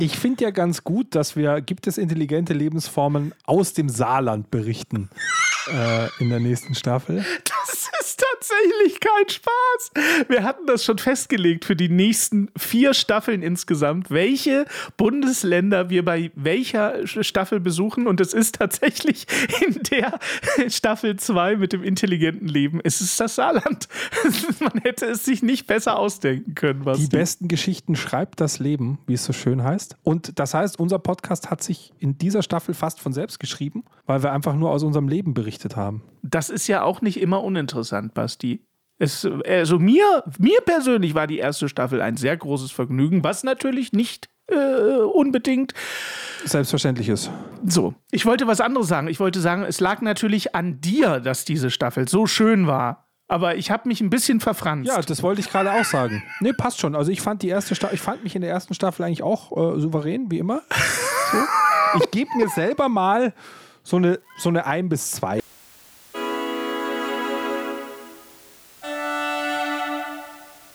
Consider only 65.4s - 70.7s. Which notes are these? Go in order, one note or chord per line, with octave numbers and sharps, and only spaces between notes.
B3 C#4 E4 G#4 C#5
D4 D5 E5 F#5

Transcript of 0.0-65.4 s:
Ich finde ja ganz gut, dass wir, gibt es intelligente Lebensformen aus dem Saarland berichten äh, in der nächsten Staffel. Das tatsächlich kein Spaß. Wir hatten das schon festgelegt für die nächsten vier Staffeln insgesamt, welche Bundesländer wir bei welcher Staffel besuchen. Und es ist tatsächlich in der Staffel 2 mit dem intelligenten Leben. Es ist das Saarland. Man hätte es sich nicht besser ausdenken können. Was Die besten Geschichten schreibt das Leben, wie es so schön heißt. Und das heißt, unser Podcast hat sich in dieser Staffel fast von selbst geschrieben, weil wir einfach nur aus unserem Leben berichtet haben. Das ist ja auch nicht immer uninteressant, Basti. Es, also mir, mir persönlich war die erste Staffel ein sehr großes Vergnügen, was natürlich nicht äh, unbedingt Selbstverständlich ist. so. Ich wollte was anderes sagen. Ich wollte sagen, es lag natürlich an dir, dass diese Staffel so schön war. Aber ich habe mich ein bisschen verfranst. Ja, das wollte ich gerade auch sagen. Nee, passt schon. Also ich fand die erste Staffel, ich fand mich in der ersten Staffel eigentlich auch äh, souverän, wie immer. So. Ich gebe mir selber mal so eine, so eine 1 bis 2.